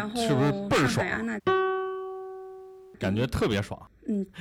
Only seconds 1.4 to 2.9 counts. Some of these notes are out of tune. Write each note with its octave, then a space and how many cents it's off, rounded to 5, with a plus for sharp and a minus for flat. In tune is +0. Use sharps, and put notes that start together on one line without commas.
F#4 +40